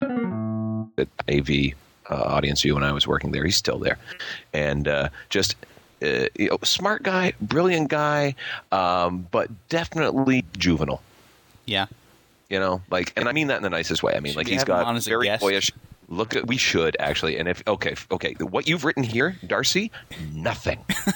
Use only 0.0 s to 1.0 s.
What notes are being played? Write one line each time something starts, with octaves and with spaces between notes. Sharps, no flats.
C#4
B3
A#3
F#3
A2